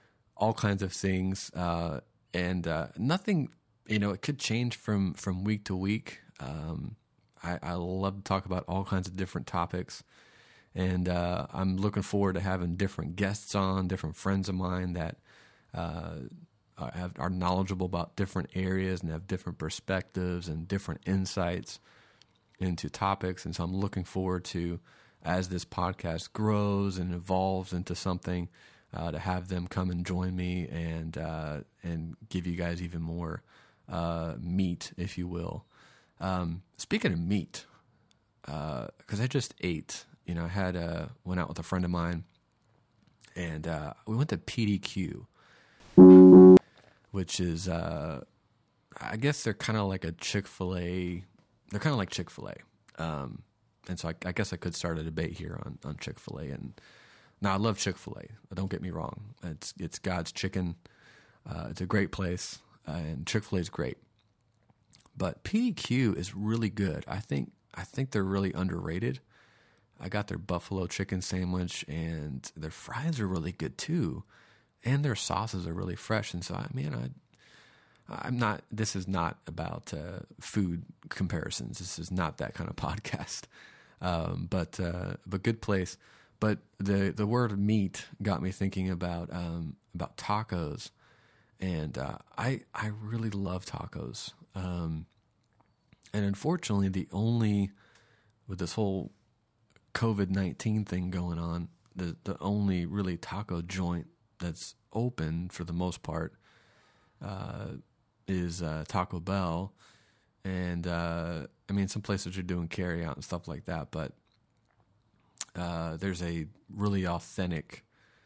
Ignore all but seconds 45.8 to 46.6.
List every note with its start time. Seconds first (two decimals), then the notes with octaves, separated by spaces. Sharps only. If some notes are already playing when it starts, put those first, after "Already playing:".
45.97 F#3 C#4 F#4
46.32 F#3 C#4 F#4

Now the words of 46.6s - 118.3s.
which is, uh, I guess they're kind of like a Chick Fil A. They're kind of like Chick Fil A, um, and so I, I, guess I could start a debate here on on Chick Fil A. And now I love Chick Fil A. Don't get me wrong; it's it's God's chicken. Uh, it's a great place, uh, and Chick Fil A is great. But PDQ is really good. I think I think they're really underrated. I got their buffalo chicken sandwich, and their fries are really good too, and their sauces are really fresh. And so, I mean, I, I'm not. This is not about uh, food comparisons. This is not that kind of podcast. Um, but uh, but good place. But the the word meat got me thinking about um, about tacos, and uh, I I really love tacos. Um, and unfortunately, the only with this whole COVID nineteen thing going on, the the only really taco joint that's open for the most part uh, is uh, Taco Bell, and uh, I mean some places are doing carry out and stuff like that, but uh, there's a really authentic